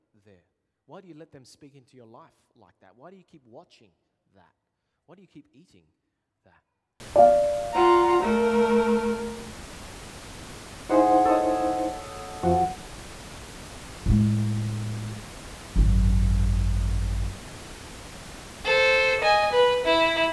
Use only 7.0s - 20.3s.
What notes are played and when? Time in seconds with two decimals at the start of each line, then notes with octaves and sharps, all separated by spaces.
7.16 D5 F5
7.74 F4 F#5 A#5
8.21 A3 A#4
10.89 D#4 E4 G#4 C5 F#5
11.25 A4 C#5 D#5
12.43 F2 F3 F#4
14.06 A2 G#3
15.76 G#1 F#2
18.65 A4 C5
19.21 D#5 G#5
19.52 B4
19.85 E4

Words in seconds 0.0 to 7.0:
there? Why do you let them speak into your life like that? Why do you keep watching that? Why do you keep eating that?